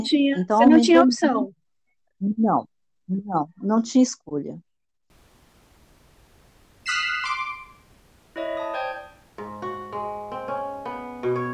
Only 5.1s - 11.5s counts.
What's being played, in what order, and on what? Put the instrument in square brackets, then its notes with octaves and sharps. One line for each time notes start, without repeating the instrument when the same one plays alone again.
[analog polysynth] D#6 F6 F#6 B6 C7 E7
C6 D6
[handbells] E4 C#5 D#5 E5
A5 D#6
C5 D5 G5 G6 G#6
[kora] G#2
F#4
G#3
C4
C#4
B3
B2
C#5